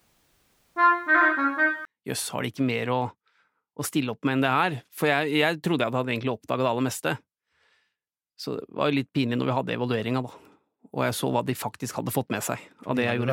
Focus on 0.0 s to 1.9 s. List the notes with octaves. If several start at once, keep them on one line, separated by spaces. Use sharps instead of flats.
F4
D#4
F4
D#4
C#4
D#4